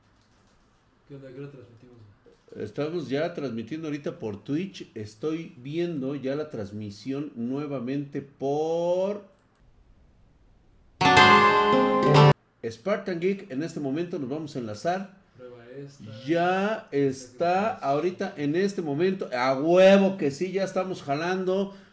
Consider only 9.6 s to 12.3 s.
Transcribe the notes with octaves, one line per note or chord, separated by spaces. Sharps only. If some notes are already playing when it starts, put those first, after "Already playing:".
F#3 D4
G#3 D4 C5
C4
D3 G4
D3 G3 A3 A4 D5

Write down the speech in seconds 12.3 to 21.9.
Spartan Geek. En este momento nos vamos a enlazar. Prueba esta. Ya está ahorita en este momento. A huevo que sí, ya estamos jalando.